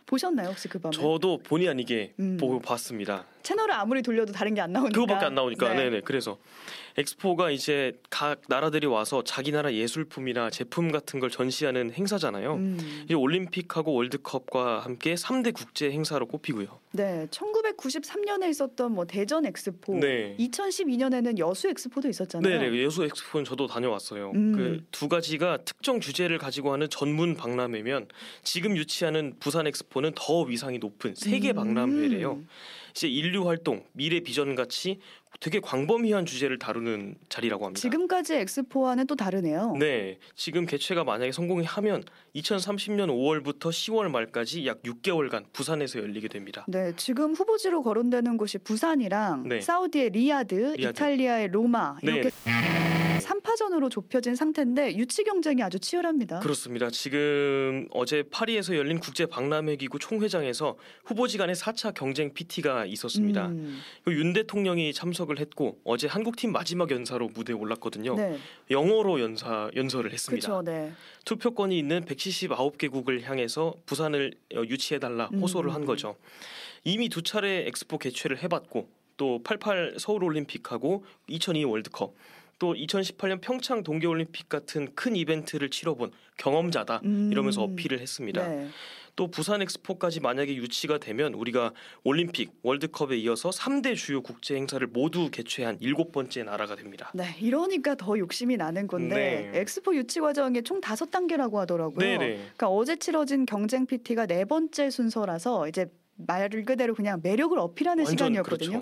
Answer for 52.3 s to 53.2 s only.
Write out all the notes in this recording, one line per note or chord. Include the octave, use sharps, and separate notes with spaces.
A#2
F#2 E3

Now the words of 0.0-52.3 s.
보셨나요 혹시 그 밤에? 저도 본의 아니게 음. 보고 봤습니다. 채널을 아무리 돌려도 다른 게 안 나오니까. 그거밖에 안 나오니까. 네. 네. 네 그래서 엑스포가 이제 각 나라들이 와서 자기 나라 예술품이나 제품 같은 걸 전시하는 행사잖아요. 음. 이 올림픽하고 월드컵과 함께 3대 국제 행사로 꼽히고요. 네, 1993년에 있었던 뭐 대전 엑스포, 네. 2012년에는 여수 엑스포도 있었잖아요. 네네 여수 엑스포는 저도 다녀왔어요. 음. 그두 가지가 특정 주제를 가지고 하는 전문 박람회면 지금 유치하는 부산 엑스포는 더 위상이 높은 세계 음. 박람회래요. 이제 인류 활동, 미래 비전 같이 되게 광범위한 주제를 다루는 자리라고 합니다. 지금까지 엑스포와는 또 다르네요. 네, 지금 개최가 만약에 성공하면 2030년 5월부터 10월 말까지 약 6개월간 부산에서 열리게 됩니다. 네, 지금 후보지로 거론되는 곳이 부산이랑 네. 사우디의 리야드, 리야드. 이탈리아의 로마 이렇게 네, 네.